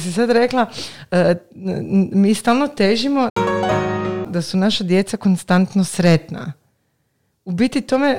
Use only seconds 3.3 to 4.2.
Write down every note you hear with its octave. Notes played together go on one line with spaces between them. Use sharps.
G#2 F#3 A#4
C#5
F#5
G#2 D#3 F#3 D#5
F#3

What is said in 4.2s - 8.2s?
da su naša djeca konstantno sretna. U biti to me